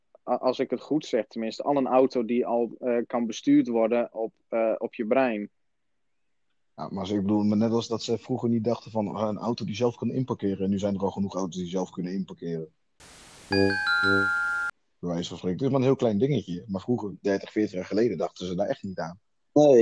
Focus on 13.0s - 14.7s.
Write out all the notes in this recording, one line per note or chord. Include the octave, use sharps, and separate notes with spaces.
G2 G#5 G#6
G6
F6
G2 F6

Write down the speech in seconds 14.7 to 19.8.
Bij wijze van spreken. Het is maar een heel klein dingetje. Maar vroeger, 30, 40 jaar geleden, dachten ze daar echt niet aan. Nee.